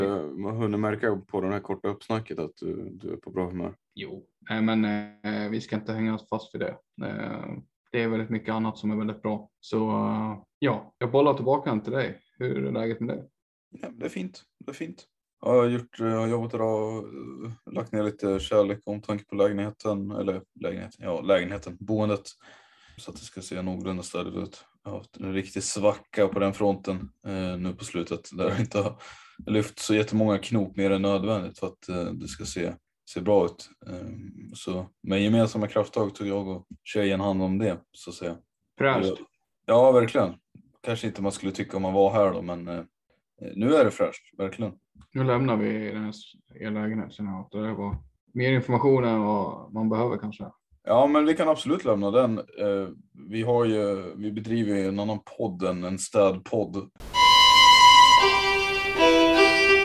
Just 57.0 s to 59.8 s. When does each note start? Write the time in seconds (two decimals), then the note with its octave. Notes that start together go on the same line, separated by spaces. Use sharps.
57.16 B5 C6
58.20 G4
58.97 E4 B4
59.34 G4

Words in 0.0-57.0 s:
Du, man hunnit märka på det här korta uppsnacket att du, du är på bra humör. Jo, nej, men eh, vi ska inte hänga oss fast vid det. Eh, det är väldigt mycket annat som är väldigt bra. Så eh, ja, jag bollar tillbaka den till dig. Hur är läget med dig? Ja, det är fint. Det är fint. Ja, jag har, gjort, jag har jobbat idag och eh, lagt ner lite kärlek och omtanke på lägenheten. Eller lägenheten, ja lägenheten, boendet. Så att det ska se någorlunda stadigt ut. Haft en riktig svacka på den fronten eh, nu på slutet. Där jag inte har lyft så jättemånga knop mer än nödvändigt för att eh, det ska se, se bra ut. Eh, så med gemensamma krafttag tog jag och tjejen hand om det så att säga. Fräscht. Ja, verkligen. Kanske inte man skulle tycka om man var här då, men eh, nu är det fräscht, verkligen. Nu lämnar vi den här er lägenhet känner jag. att Det var mer information än vad man behöver kanske. Ja, men vi kan absolut lämna den. Eh, vi, har ju, vi bedriver ju en annan podd, en, en städpodd.